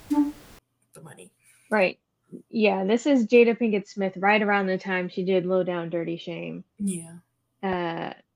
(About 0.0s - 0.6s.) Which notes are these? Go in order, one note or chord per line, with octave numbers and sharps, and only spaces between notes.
D4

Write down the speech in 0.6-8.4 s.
the money. Right. Yeah, this is Jada Pinkett Smith right around the time she did Low Down Dirty Shame. Yeah. Uh